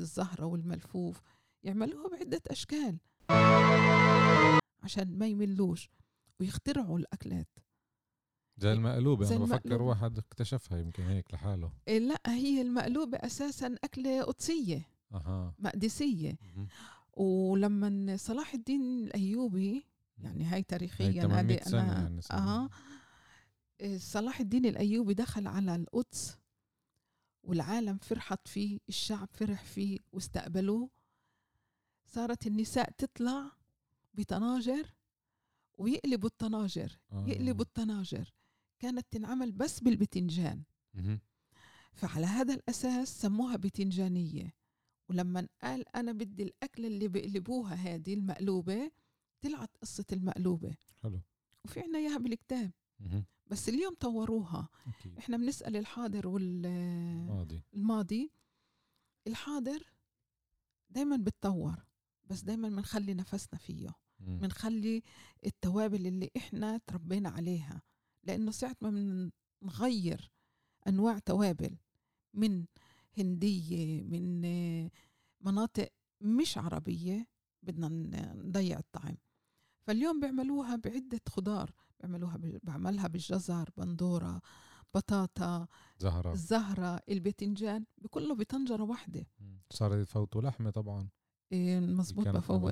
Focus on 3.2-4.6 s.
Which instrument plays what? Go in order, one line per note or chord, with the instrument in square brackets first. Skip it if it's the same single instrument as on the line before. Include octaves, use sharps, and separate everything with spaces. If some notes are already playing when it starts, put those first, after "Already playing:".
[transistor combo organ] A2 E3 C#5
B4
C5
B4
C5
B4
C5
B4
C5
B4
C5
B4
D#3 C5
B4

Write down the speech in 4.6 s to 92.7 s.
عشان ما يملوش ويخترعوا الأكلات. زي المقلوبة زي أنا بفكر المقلوبة. واحد اكتشفها يمكن هيك لحاله. إيه، لا هي المقلوبة أساسا أكلة قدسية. أها. مقدسية. ولما صلاح الدين الأيوبي يعني هاي تاريخيا 800 هذه سنة أنا يعني. أها إيه، صلاح الدين الأيوبي دخل على القدس والعالم فرحت فيه الشعب فرح فيه واستقبلوه صارت النساء تطلع بطناجر ويقلبوا الطناجر آه. يقلبوا الطناجر كانت تنعمل بس بالبتنجان. فعلى هذا الأساس سموها بتنجانية ولما قال أنا بدي الأكلة اللي بيقلبوها هذه المقلوبة طلعت قصة المقلوبة. حلو. وفي عنا إياها بالكتاب. بس اليوم طوروها. أكيد. إحنا بنسأل الحاضر والماضي ماضي الحاضر دايما بتطور. بس دايما بنخلي نفسنا فيه. بنخلي التوابل اللي إحنا تربينا عليها. لأنه ساعة ما بنغير أنواع توابل من هندية من مناطق مش عربية بدنا نضيع الطعم. فاليوم بيعملوها بعدة خضار. بيعملوها بعملها بالجزر بندورة بطاطا زهرة. الزهرة الباذنجان بكله بطنجرة واحدة. صار يفوتوا لحمة طبعا. إيه، مزبوط نباتية.